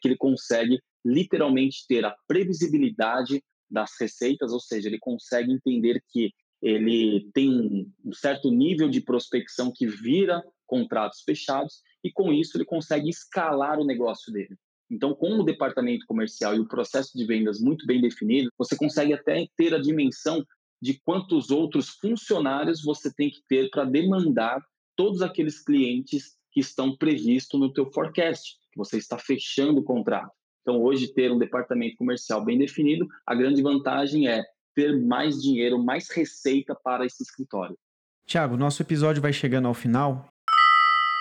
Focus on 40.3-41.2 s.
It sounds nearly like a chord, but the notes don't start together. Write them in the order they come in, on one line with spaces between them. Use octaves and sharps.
E6 D#6 B6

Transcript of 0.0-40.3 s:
que ele consegue literalmente ter a previsibilidade das receitas, ou seja, ele consegue entender que ele tem um certo nível de prospecção que vira contratos fechados e com isso ele consegue escalar o negócio dele. Então, com o departamento comercial e o processo de vendas muito bem definido, você consegue até ter a dimensão de quantos outros funcionários você tem que ter para demandar todos aqueles clientes que estão previstos no teu forecast, que você está fechando o contrato. Então, hoje, ter um departamento comercial bem definido, a grande vantagem é ter mais dinheiro, mais receita para esse escritório. Tiago, nosso episódio vai chegando ao final